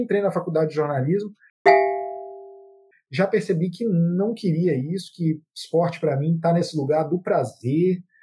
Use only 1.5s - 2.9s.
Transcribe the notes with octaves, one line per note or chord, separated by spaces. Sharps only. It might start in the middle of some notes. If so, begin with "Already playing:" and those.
G4 E5 F5 G5 G#5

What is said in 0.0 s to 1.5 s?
entrei na faculdade de jornalismo,